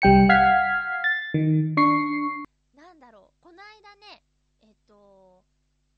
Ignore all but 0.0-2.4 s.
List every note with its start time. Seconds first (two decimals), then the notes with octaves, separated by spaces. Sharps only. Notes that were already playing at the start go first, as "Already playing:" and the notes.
0.02 C2 G3 G5 C#7
0.29 F5 F#5 F6 G#6 B6 C7
1.04 A6
1.34 D#3
1.77 D4 C#6 C7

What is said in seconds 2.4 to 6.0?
なんだろう。この間ね、えっと、